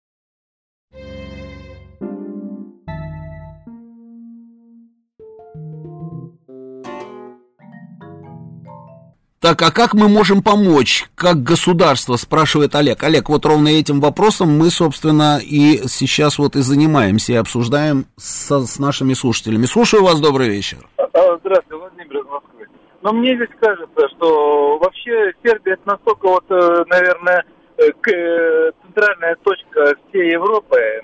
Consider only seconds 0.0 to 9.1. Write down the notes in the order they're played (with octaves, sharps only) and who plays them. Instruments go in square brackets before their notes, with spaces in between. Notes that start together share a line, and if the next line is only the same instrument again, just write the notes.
[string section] C#2 F#2 C5
[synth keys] G3 G#3 C4 D4 F4
G#1 F2 D#3 E5 A5 B6
A#3
[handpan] A4
F5
D#3
A#4
F4
E3
C3
[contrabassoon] C3
[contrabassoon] G1 [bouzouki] D4 F4 F#4
[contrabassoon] B2 [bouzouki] G#3
[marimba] D3 F#3 G3 A3 A#3
F3 A#6
G2 D3 E4 G#4 F5 C#6
B2 E3 A#3 G#5
C5 D5 A5 A#5 C6
E5